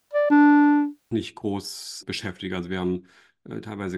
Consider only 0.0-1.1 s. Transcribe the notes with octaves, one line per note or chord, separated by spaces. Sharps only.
D5
D4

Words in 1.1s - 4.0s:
nicht groß beschäftigt. Also wir haben äh, teilweise